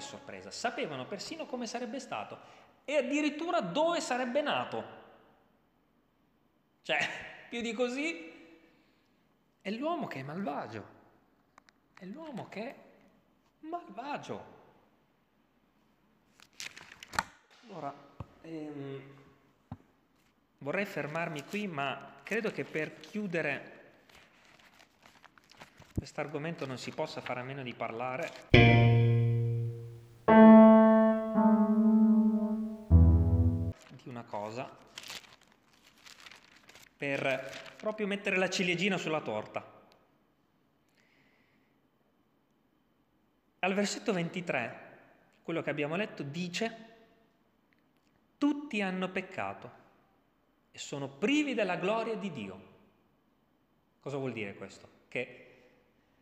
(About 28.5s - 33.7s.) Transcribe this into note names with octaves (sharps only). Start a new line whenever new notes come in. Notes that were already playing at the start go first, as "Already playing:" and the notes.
A#2
A3
G#3 A3
E2 G2 E3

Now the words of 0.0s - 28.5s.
sorpresa, sapevano persino come sarebbe stato e addirittura dove sarebbe nato. Cioè, più di così è l'uomo che è malvagio. È l'uomo che è malvagio. Allora, ehm, vorrei fermarmi qui, ma credo che per chiudere questo argomento non si possa fare a meno di parlare